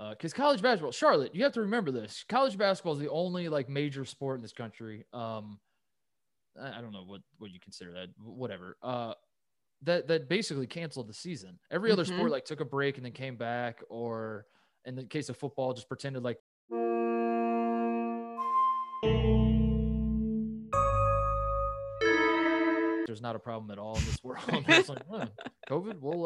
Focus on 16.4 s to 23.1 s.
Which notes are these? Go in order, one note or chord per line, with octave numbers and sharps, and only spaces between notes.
A#3 F4
C6
B1 D#3 A3
G#1 C#5 D#6
D#4 E4 A4 E5 G#6 A6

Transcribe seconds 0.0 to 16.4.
because uh, college basketball, Charlotte, you have to remember this. College basketball is the only like major sport in this country. Um, I, I don't know what what you consider that. Whatever. Uh, that that basically canceled the season. Every other mm-hmm. sport like took a break and then came back, or in the case of football, just pretended like